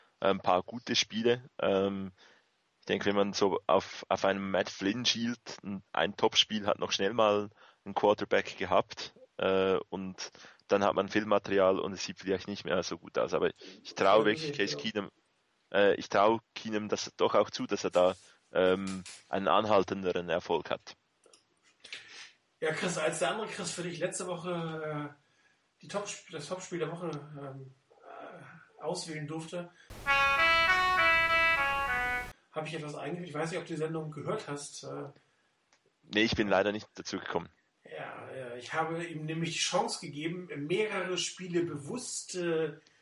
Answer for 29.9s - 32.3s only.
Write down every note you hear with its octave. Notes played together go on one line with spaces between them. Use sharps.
C#4
E4
F#4
E4
E4
C#4
B3